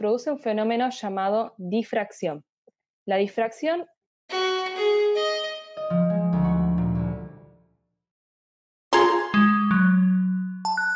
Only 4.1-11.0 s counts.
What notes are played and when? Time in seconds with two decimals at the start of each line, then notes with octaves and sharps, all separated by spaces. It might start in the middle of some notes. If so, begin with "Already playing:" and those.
4.30 F#4
4.76 G#4
5.15 D#5
5.77 D#5
5.90 F3
6.10 G#3
6.33 D2
6.44 F#4
6.78 A#2
6.95 C2
8.93 F4 G#4 A#5 C6
9.34 G#3
9.71 F#3
10.65 A5
10.77 F#6